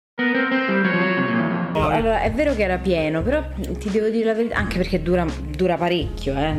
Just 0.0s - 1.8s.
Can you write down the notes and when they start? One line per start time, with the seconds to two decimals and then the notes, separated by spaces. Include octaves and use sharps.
0.18 B3 A#4
0.35 C4
0.52 C4 C5
0.68 G3
0.84 F#3 C#5
0.93 F3
1.01 F#3
1.17 C3
1.28 A#2
1.39 E2
1.50 F2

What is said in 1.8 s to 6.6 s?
vero, allora, è vero che era pieno, però ti devo dire la verità, anche perché dura, dura parecchio, eh?